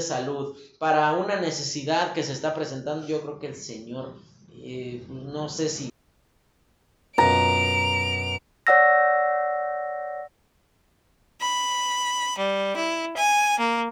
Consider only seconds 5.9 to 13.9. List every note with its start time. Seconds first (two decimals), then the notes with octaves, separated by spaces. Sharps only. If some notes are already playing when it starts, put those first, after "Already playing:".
7.18 F#2 B2 A#5 D7 F7
8.67 C#5 D5 F#5 E6 A#6
11.40 B5
12.37 G3
12.77 E4
13.16 G#5
13.59 A#3